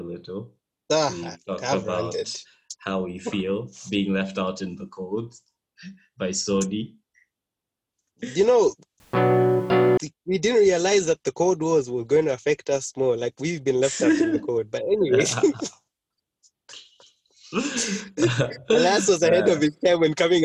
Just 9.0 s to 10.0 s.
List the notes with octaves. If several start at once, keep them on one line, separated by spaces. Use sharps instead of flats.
B2 F#3 B3 D4
B2 F#3 B3 D4 F5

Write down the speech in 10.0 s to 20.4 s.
we didn't realize that the Cold wars were going to affect us more. Like we've been left out in the cold. But anyway, Elias was ahead of his time when coming